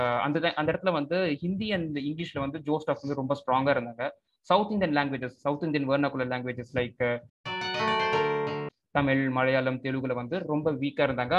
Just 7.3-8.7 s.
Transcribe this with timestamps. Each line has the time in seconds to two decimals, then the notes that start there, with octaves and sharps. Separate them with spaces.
7.45 F#3 D5
7.61 F#5
7.74 A3 D#5
7.87 D5
7.99 C5
8.13 D3 A#4
8.47 D3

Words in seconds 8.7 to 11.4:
Tamil Malayalam தெலுங்குல வந்து ரொம்ப வீக்கா இருந்தாங்க.